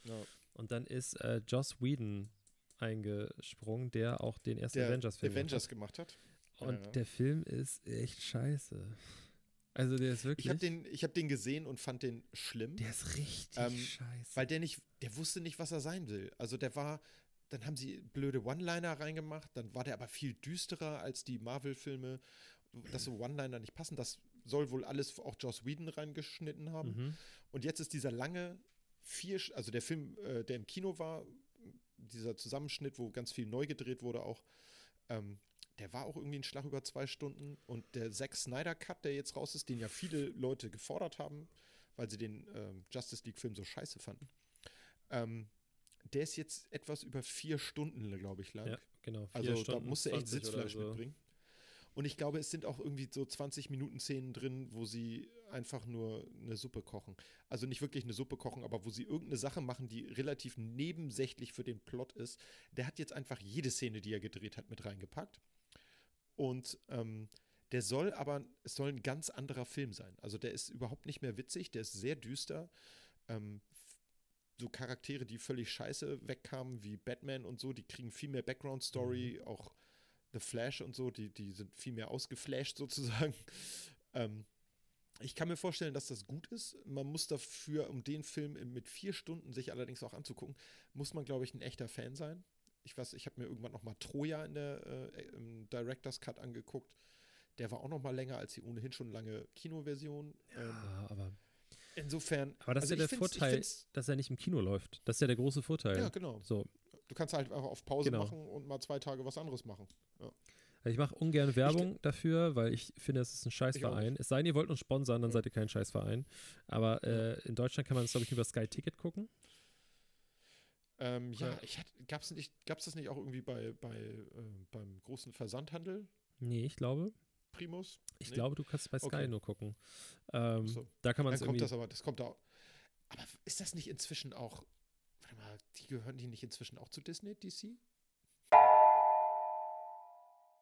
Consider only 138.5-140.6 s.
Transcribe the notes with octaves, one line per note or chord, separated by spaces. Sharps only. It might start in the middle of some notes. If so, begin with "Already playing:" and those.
D#5 F5 F#5 G#5 A5 B5